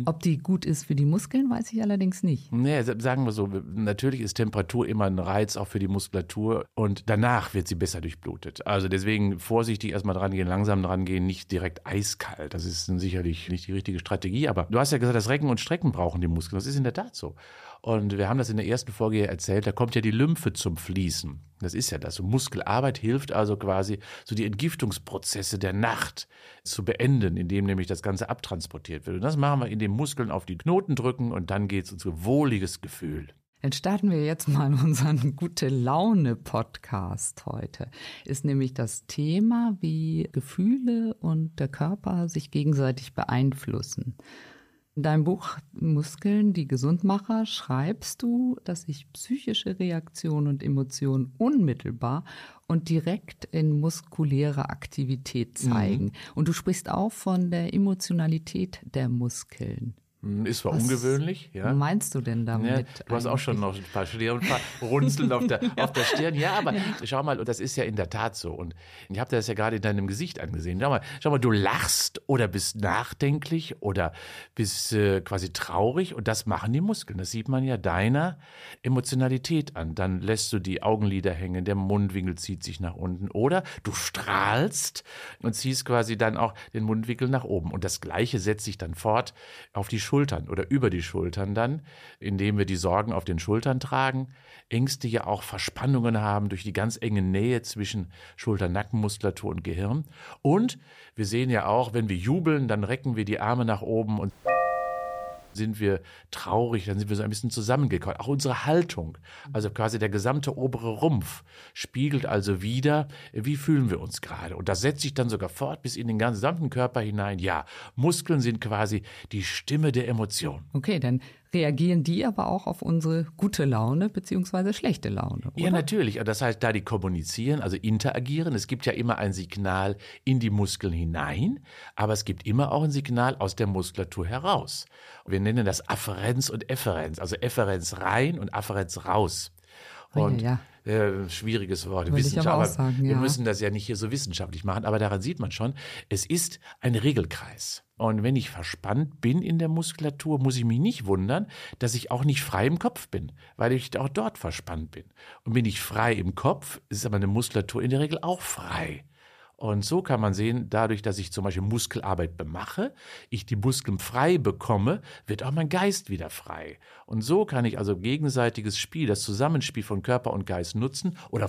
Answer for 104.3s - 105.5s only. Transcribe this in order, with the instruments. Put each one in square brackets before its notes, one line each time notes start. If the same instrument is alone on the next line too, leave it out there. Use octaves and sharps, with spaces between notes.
[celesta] C5 D#5 F5 D6 A#6 D#7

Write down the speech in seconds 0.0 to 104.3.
Ob die gut ist für die Muskeln, weiß ich allerdings nicht. Nee, sagen wir so, natürlich ist Temperatur immer ein Reiz auch für die Muskulatur und danach wird sie besser durchblutet. Also deswegen vorsichtig erstmal dran gehen, langsam dran gehen, nicht direkt eiskalt. Das ist sicherlich nicht die richtige Strategie. Aber du hast ja gesagt, das Recken und Strecken brauchen die Muskeln. Das ist in der Tat so. Und wir haben das in der ersten Folge erzählt, da kommt ja die Lymphe zum Fließen. Das ist ja das. Und Muskelarbeit hilft also quasi, so die Entgiftungsprozesse der Nacht zu beenden, indem nämlich das Ganze abtransportiert wird. Und das machen wir, indem Muskeln auf die Knoten drücken und dann geht's uns ein wohliges Gefühl. Dann starten wir jetzt mal unseren gute Laune Podcast heute. Ist nämlich das Thema, wie Gefühle und der Körper sich gegenseitig beeinflussen. In deinem Buch Muskeln, die Gesundmacher, schreibst du, dass sich psychische Reaktionen und Emotionen unmittelbar und direkt in muskulärer Aktivität zeigen. Mhm. Und du sprichst auch von der Emotionalität der Muskeln. Hm, ist zwar Was ungewöhnlich, ja. meinst du denn damit? Ja, du hast auch schon noch ein paar ein paar Runzeln auf der, auf der Stirn. Ja, aber ja. schau mal, und das ist ja in der Tat so. Und ich habe das ja gerade in deinem Gesicht angesehen. Schau mal, schau mal, du lachst oder bist nachdenklich oder bist äh, quasi traurig und das machen die Muskeln. Das sieht man ja deiner Emotionalität an. Dann lässt du die Augenlider hängen, der Mundwinkel zieht sich nach unten oder du strahlst und ziehst quasi dann auch den Mundwinkel nach oben. Und das Gleiche setzt sich dann fort auf die Schulter Schultern oder über die Schultern dann, indem wir die Sorgen auf den Schultern tragen, Ängste ja auch Verspannungen haben durch die ganz enge Nähe zwischen Schulter-Nackenmuskulatur und Gehirn. Und wir sehen ja auch, wenn wir jubeln, dann recken wir die Arme nach oben und